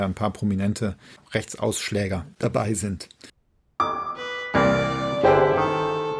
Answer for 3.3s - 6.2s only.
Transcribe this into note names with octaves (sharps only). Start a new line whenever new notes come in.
D6
B4
C2 E3 A#3 D5
G1 D3 E4 G#4 C5 G5
D#3 A4